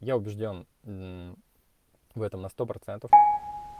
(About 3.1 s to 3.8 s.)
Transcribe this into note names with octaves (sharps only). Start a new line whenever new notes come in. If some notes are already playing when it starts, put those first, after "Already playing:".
G#5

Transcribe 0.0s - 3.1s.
я убежден в этом на 100%,